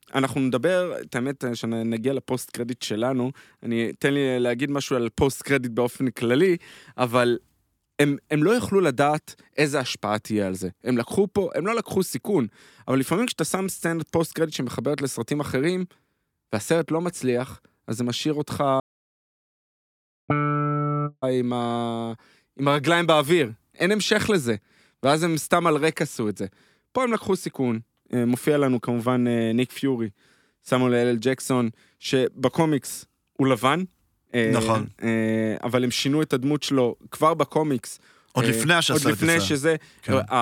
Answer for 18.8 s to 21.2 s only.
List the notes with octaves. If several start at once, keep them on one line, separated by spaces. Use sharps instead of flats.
D3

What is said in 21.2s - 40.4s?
עם, ה... עם הרגליים באוויר. אין המשך לזה. ואז הם סתם על ריק עשו את זה. פה הם לקחו סיכון. אה, מופיע לנו כמובן אה, ניק פיורי, סמואל אל ג'קסון, שבקומיקס הוא לבן. אה, נכון. אבל הם שינו את הדמות שלו כבר בקומיקס. עוד אה, לפני שהסרט עוד לפני יצא. שזה, כן.